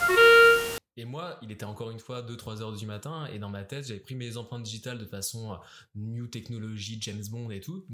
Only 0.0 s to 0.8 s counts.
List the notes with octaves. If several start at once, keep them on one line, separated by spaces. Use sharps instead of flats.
F5
F#4
A#4